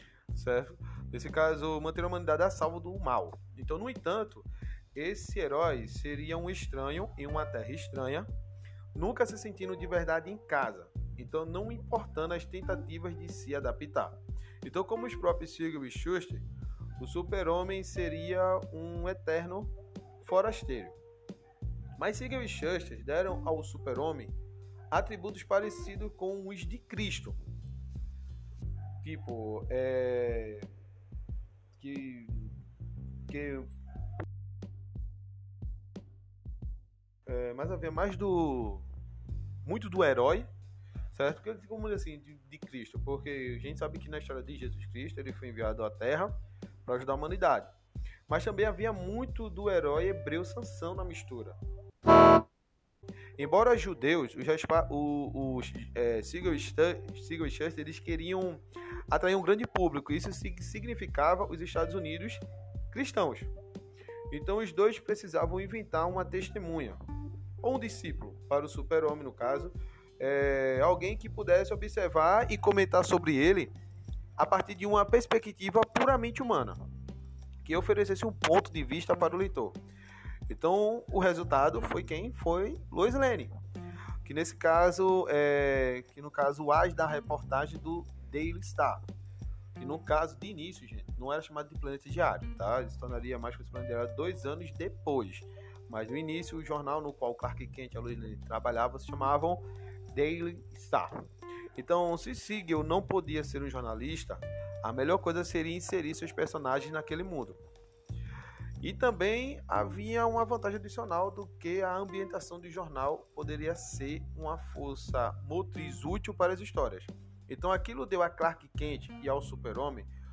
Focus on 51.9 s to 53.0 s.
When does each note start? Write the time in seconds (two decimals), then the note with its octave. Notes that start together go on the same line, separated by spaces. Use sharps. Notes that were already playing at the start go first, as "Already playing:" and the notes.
52.05 E2 B2 A3 E4